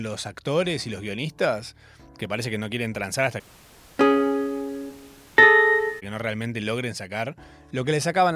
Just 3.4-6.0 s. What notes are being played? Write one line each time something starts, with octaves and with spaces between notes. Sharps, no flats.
C#4 G#4
G#4 A4 A#6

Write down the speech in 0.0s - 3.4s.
los actores y los guionistas, que parece que no quieren transar hasta